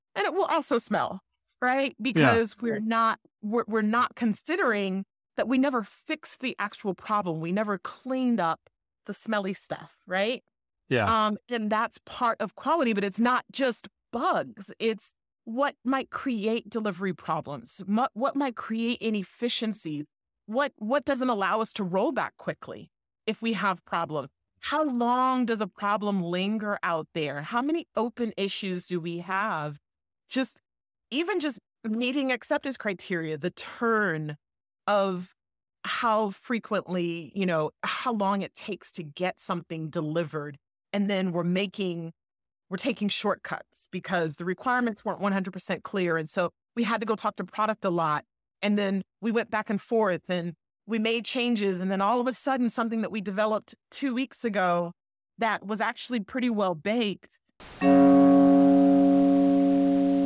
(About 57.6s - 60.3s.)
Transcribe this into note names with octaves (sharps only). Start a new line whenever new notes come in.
F#3 C#4 G#4 C#5 F5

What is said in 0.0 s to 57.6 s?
and it will also smell right? Because yeah. we're not we're, we're not considering that we never fixed the actual problem. We never cleaned up the smelly stuff, right? Yeah. Um, and that's part of quality, but it's not just bugs. It's what might create delivery problems, what might create inefficiencies, what what doesn't allow us to roll back quickly if we have problems. How long does a problem linger out there? How many open issues do we have? Just even just meeting acceptance criteria, the turn of how frequently, you know, how long it takes to get something delivered. And then we're making, we're taking shortcuts because the requirements weren't 100% clear. And so we had to go talk to product a lot. And then we went back and forth and we made changes. And then all of a sudden, something that we developed two weeks ago that was actually pretty well baked